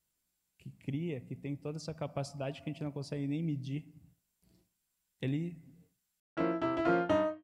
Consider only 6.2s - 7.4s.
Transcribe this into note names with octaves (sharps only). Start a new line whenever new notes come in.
F3 A#3 C#4 E4
C3 E4
E4
F3 A#3 C#4 F4
G2 D#4